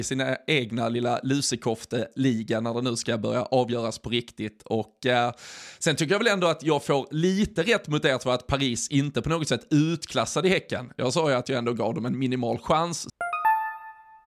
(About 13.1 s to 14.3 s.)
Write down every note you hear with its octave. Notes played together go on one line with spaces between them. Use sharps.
F5
D#6
A5